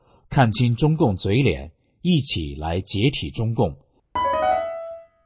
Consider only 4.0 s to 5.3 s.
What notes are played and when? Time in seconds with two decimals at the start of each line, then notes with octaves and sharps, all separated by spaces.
4.15 B5
4.24 C#5
4.33 D#5
4.42 F#5
4.51 E5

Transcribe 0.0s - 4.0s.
看清中共嘴脸，一起来解体中共，